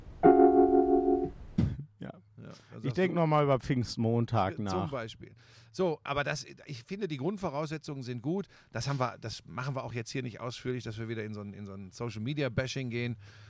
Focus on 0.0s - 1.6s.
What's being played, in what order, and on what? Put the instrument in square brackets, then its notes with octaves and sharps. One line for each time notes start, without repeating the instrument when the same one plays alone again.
[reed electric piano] C#4 F4 F#4 G#4 F5 F#5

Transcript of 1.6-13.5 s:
Ja. Ja, Ich denke nochmal über Pfingstmontag Zum nach. Beispiel. So, aber das, ich finde, die Grundvoraussetzungen sind gut. Das haben wir, das machen wir auch jetzt hier nicht ausführlich, dass wir wieder in so ein, in so ein Social Media Bashing gehen.